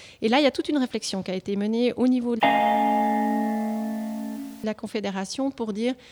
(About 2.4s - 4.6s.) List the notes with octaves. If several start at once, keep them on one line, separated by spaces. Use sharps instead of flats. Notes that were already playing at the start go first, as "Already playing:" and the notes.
A3 C#4 D#5 F5 G#5 A#5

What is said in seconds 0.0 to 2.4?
Et là, il y a toute une réflexion qui a été menée au niveau de